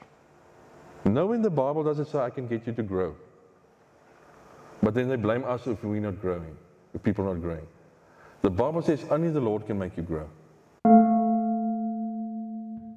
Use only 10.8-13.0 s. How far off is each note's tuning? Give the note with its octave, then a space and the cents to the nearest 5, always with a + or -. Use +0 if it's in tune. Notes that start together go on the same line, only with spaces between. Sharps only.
A3 +0 F5 +0